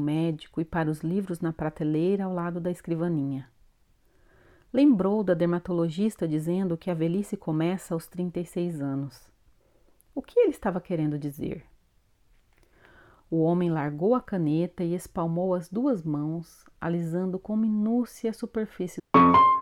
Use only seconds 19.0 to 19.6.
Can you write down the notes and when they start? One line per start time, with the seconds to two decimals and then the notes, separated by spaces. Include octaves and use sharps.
19.14 F2 C#6
19.34 C6